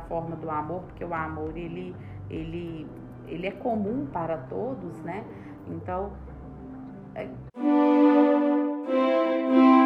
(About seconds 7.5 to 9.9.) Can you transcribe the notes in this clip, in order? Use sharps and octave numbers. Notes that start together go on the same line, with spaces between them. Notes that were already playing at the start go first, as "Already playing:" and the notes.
B3 D4
C4 E4
C4 E4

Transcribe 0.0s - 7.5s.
forma do amor, porque o amor ele ele ele é comum para todos, né? Então, é,